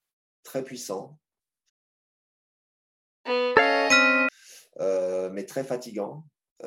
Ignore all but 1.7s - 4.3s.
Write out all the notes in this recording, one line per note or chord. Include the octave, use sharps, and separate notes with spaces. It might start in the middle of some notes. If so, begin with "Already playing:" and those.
B3
C#4 A4 C#5 D#5 F5
C4 F6 B6 D#7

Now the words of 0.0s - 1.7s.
très puissant,